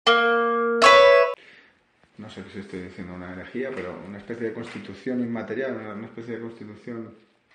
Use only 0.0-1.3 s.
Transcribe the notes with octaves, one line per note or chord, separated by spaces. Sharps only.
A#3
B4 C#5 E5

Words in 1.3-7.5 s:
No sé si estoy diciendo una herejía, pero una especie de constitución inmaterial, una, especie de constitución.